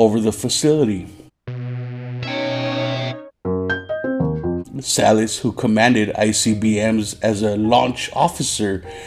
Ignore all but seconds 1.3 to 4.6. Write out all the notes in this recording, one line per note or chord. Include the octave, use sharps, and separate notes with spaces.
B2
C#4 D#4 C#5 E5 G5
F#2
G6
D#5
C4
D#2
F2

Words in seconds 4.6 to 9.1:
Salas, who commanded ICBMs as a launch officer